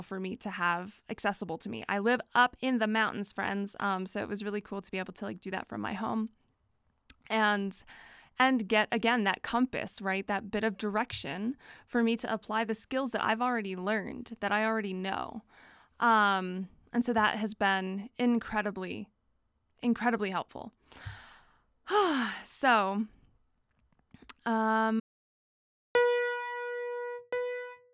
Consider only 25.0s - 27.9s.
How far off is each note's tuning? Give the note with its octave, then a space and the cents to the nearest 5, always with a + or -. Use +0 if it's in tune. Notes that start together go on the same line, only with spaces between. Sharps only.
B4 -35
B4 -5